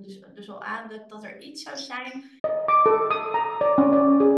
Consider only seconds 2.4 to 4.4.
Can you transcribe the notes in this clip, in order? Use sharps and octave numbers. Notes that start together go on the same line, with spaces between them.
D#5
D6
A4
D#6
A#5
D5
C#4
D5
G#4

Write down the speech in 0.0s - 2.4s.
dus, dus al aan dat, dat er iets zou zijn